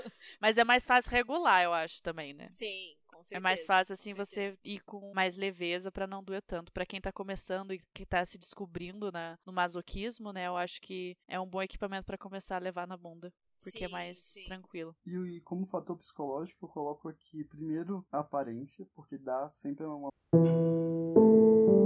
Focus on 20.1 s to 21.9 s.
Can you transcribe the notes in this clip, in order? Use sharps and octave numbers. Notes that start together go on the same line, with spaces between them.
E3
A3
G3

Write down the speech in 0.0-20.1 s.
Mas é mais fácil regular, eu acho, também, né? Sim, certeza. É mais fácil assim você ir com mais leveza pra não doer tanto. Pra quem tá começando e que tá se descobrindo na, no masoquismo, né? Eu acho que é um bom equipamento pra começar a levar na bunda, porque é Sim, mais sim. tranquilo. E, e como fator psicológico, eu coloco aqui primeiro a aparência, porque dá sempre uma